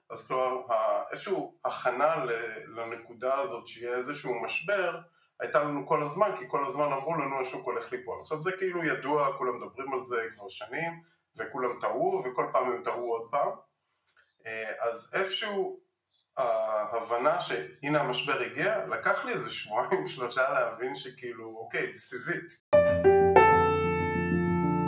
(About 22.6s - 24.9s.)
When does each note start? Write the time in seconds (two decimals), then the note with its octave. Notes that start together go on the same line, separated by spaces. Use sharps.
22.73 F2 D5
22.89 F2
23.04 F2 G4
23.21 F2
23.36 D3 A4
23.52 F2
23.68 D3
23.84 F3
24.00 F2
24.15 F3
24.31 F3
24.47 F2
24.63 D3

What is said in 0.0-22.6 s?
אז כלומר, איזושהי הכנה לנקודה הזאת שיהיה איזשהו משבר, הייתה לנו כל הזמן, כי כל הזמן אמרו לנו השוק הולך ליפול. עכשיו זה כאילו ידוע, כולם מדברים על זה כבר שנים, וכולם טעו, וכל פעם הם טעו עוד פעם. אה, אז איפשהו ההבנה שהנה המשבר הגיע, לקח לי איזה שבועיים שלושה להבין שכאילו, אוקיי, this is it,